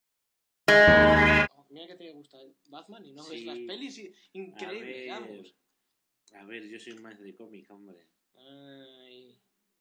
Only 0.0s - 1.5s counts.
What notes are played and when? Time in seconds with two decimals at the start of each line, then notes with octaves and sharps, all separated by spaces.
0.68 G#3
0.87 D#2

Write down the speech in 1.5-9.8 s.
oh, mira que te gusta Batman y no Sí. ves las pelis y- increíbles, a ver, a ver, yo soy más de cómic, hombre. Ay.